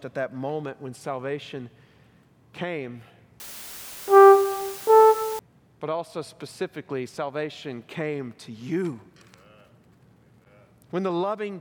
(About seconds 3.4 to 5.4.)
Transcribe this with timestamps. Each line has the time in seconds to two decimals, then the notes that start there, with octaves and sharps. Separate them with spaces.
4.10 G4
4.88 A4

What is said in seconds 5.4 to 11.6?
but also specifically, salvation came to you. When the loving